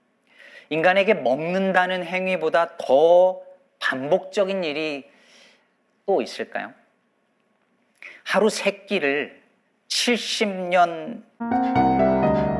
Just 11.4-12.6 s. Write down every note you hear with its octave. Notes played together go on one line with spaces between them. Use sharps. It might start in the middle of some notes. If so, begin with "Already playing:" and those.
Already playing: A#3
C4 F#5
C2 F#5
G3 E5
D2 D#5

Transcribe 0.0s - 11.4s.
인간에게 먹는다는 행위보다 더 반복적인 일이 또 있을까요? 하루 세 끼를 70년